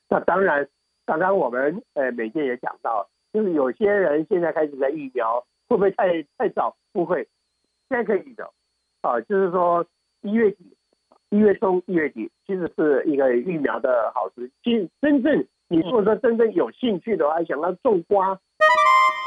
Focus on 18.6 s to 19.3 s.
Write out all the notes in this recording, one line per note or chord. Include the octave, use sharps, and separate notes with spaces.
D#5
B5
D6
C6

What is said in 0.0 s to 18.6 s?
那当然，刚刚我们呃美健也讲到，就是有些人现在开始在育苗，会不会太太早？不会，现在可以育苗啊，就是说一月底、一月中、一月底，其实是一个育苗的好时机。真正你如果说真正有兴趣的话，想要种瓜，